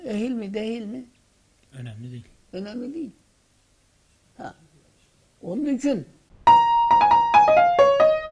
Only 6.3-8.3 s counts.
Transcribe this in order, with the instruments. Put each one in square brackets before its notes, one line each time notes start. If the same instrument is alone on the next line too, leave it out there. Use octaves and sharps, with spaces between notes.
[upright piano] A#5
A#5
G#5
A#5
G#5
D#5
F5
C#5
D#5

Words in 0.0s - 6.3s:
ehil mi değil mi? Önemli değil. Önemli değil. Ha. Onun için